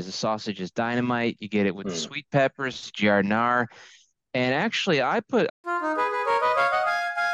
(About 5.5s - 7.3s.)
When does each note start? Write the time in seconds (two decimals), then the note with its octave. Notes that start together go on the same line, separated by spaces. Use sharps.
5.66 F4
5.81 D#4
5.97 G#4 B4
6.11 G#4 B4
6.26 A#4 C#5
6.42 B4 D#5
6.56 C#5 F5
6.72 D#5 F#5
6.86 F5 G#5
7.17 F5 G#5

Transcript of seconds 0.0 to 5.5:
The sausage is dynamite. You get it with mm. the sweet peppers, giardiniera. And actually, I put